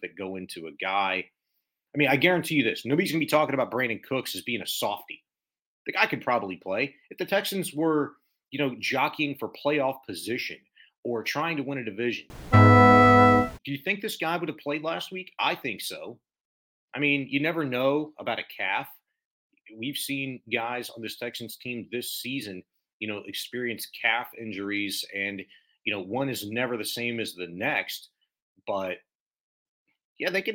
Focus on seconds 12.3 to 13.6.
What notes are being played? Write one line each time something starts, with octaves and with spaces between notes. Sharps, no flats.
G#2 B3 E5